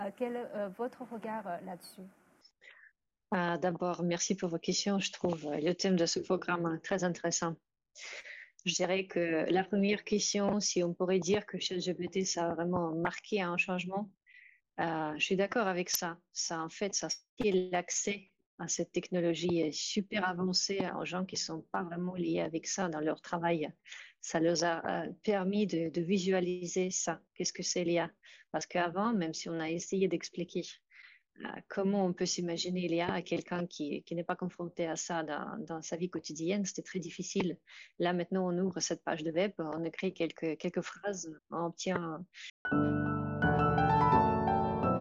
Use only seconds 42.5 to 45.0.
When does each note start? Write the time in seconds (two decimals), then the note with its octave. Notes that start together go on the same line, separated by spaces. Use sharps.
42.65 F#6
42.72 G1 G2 D3 A3 E6
43.06 E6
43.42 E1 D2 D3 F#6
43.59 E6
43.78 G5
43.90 A5
44.01 B5
44.12 F#1 F#2 F#3 A3 A5
44.47 G5
44.83 B2 F#3 C4 E4 E6